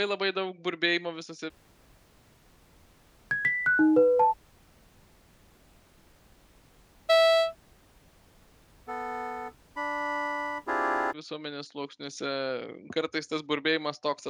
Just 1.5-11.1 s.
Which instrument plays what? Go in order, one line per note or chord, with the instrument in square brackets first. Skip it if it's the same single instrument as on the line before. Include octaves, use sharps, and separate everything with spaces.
[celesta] G#6
B6
F#6
D#4
B4
A5
[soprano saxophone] E5
[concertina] B3 A4
D4 B5
C4 D4 E4 F4 G4 G#4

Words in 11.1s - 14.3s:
visuomenės sluoksniuose. Kartais tas burbėjimas toks